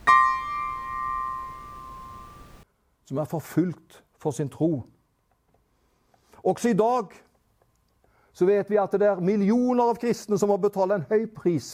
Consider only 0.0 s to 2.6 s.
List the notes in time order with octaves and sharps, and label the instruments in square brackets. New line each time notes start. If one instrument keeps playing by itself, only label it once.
[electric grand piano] C6 D6 A#6